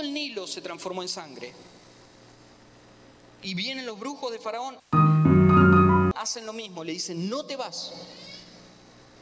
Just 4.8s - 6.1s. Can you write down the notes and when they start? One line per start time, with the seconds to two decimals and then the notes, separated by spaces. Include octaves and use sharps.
4.93 D#3 D#6
5.25 F#2
5.49 D#6
5.56 F#2 F6
5.73 D#6
5.89 B5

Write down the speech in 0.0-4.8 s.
el Nilo se transformó en sangre. Y vienen los brujos de Faraón,